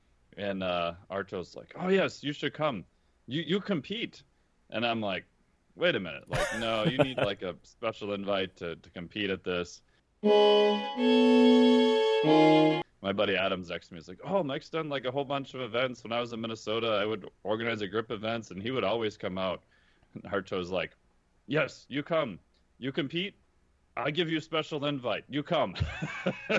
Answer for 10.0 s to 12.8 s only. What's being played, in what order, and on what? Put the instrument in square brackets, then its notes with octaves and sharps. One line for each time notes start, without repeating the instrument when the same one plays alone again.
[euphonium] G#3 [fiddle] C#4 B4
[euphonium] B3 [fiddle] A4 C#5
[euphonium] D#3 [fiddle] C#4 F4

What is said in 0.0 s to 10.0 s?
And uh, Arto's like, oh yes, you should come. You you compete. And I'm like, wait a minute. Like, no, you need like a special invite to to compete at this